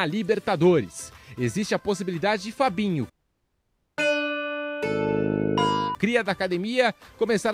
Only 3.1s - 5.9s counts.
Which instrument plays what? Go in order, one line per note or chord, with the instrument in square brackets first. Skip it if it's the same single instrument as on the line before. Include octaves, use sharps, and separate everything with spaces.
[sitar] D4 [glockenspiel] F#6 D#7 F#7
[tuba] G#1 [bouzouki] A4
[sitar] A#3 [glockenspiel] B5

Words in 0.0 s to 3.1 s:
Libertadores. Existe a possibilidade de Fabinho,